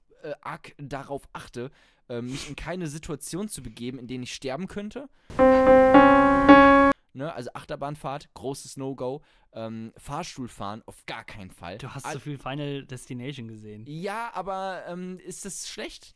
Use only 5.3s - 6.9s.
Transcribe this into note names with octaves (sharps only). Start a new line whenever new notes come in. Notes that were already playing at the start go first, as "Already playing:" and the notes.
C4
C4
C#4
C#4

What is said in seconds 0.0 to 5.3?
äh, arg darauf achte, äh, mich in keine Situation zu begeben, in denen ich sterben könnte.